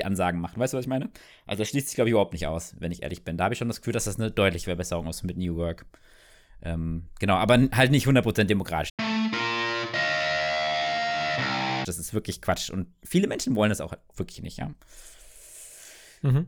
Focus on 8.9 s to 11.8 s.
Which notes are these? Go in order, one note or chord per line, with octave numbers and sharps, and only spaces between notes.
A3
F4 A#4
D#5 F5
C2